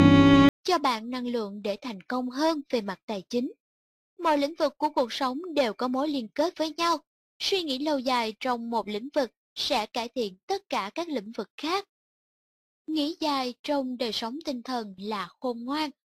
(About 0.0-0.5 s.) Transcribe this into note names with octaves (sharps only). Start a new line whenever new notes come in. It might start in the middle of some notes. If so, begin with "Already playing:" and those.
Already playing: G2 E3 B3 C#4 D4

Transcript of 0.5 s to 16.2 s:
cho bạn năng lượng để thành công hơn về mặt tài chính. Mọi lĩnh vực của cuộc sống đều có mối liên kết với nhau. Suy nghĩ lâu dài trong một lĩnh vực sẽ cải thiện tất cả các lĩnh vực khác. Nghĩ dài trong đời sống tinh thần là khôn ngoan.